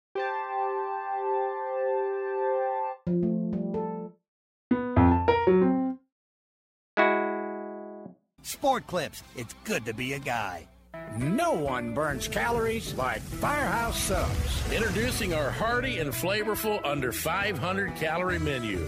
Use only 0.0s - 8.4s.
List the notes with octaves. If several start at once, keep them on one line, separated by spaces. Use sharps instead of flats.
G4 C5 A5
F3
A3
G3
A4
B3
F2
A5
A#4
F#3
C4
G#3 E4 F#4